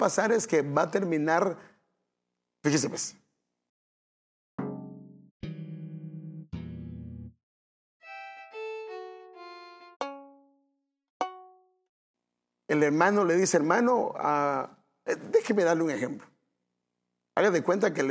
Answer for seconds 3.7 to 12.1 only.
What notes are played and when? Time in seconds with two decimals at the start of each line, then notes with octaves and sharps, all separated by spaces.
4.58 C#3 F#3 G#3 C4 D4
5.43 D#3 E3 F#3 G3
6.52 E2 A#2 E3 G3
8.03 E5 G5
8.52 A4
8.89 F#4
9.35 F4
10.01 C#4
11.21 F#4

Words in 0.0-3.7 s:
pasar es que va a terminar, fíjese pues,